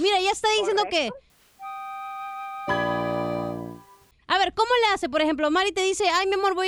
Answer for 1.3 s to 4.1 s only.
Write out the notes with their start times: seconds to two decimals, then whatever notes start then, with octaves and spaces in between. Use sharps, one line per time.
1.61 G5 D#6
2.68 A#1 G4 D5 B5 G#6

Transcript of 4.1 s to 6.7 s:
A ver, ¿cómo le hace? Por ejemplo, Mari te dice, ay, mi amor, voy